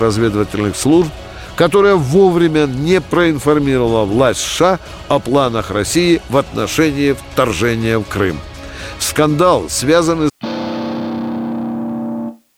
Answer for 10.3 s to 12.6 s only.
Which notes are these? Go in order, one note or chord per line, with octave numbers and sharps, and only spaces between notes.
A#3 D4 E4 B4 C5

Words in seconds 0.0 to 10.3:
разведывательных служб– которая вовремя не проинформировала власть США о планах России в отношении вторжения в Крым. Скандал, связанный